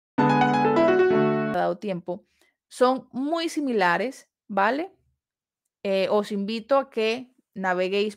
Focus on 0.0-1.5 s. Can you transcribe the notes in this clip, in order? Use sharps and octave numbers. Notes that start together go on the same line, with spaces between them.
D3 G#3 B3 A5
G#5
F#5
G#5
A4
E4
F#4
F#4
D3 A3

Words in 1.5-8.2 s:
dado tiempo, son muy similares, ¿vale? Eh, os invito a que naveguéis